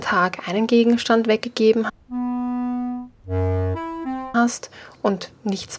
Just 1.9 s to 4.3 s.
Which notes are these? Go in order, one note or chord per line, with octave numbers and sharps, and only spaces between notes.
B3
F#2
E4
C4